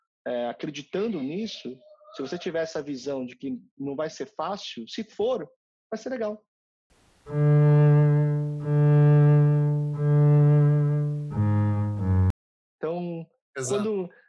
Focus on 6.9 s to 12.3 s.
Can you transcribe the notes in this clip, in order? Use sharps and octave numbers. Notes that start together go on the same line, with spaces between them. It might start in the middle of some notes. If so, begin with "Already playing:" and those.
D3
D3
D3
G#2
F#2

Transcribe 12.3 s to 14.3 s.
Então, Exato. quando